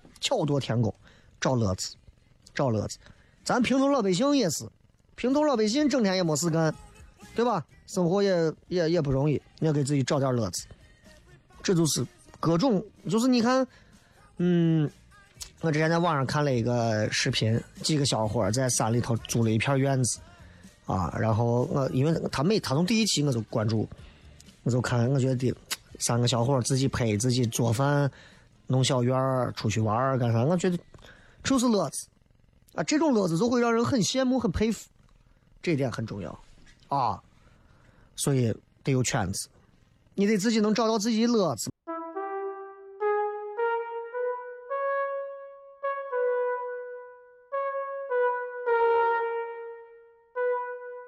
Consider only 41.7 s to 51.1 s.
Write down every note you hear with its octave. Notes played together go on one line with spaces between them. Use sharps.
E4
G4
G#4
A#4
B4
C#5
C#5
B4
C#5
B4
A#4
B4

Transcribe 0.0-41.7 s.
巧夺天工，找乐子，找乐子。咱平头老百姓也是，平头老百姓整天也没事干，对吧？生活也也也不容易，你要给自己找点乐子。这就是各种，就是你看，嗯，我之前在网上看了一个视频，几个小伙在山里头租了一片院子，啊，然后我因为他每他从第一期我就关注。我就看，我觉得三个小伙自己拍、自己做饭、弄小院儿、出去玩儿干啥？我觉得就是乐子啊！这种乐子就会让人很羡慕、很佩服，这点很重要啊！所以得有圈子，你得自己能找到自己乐子。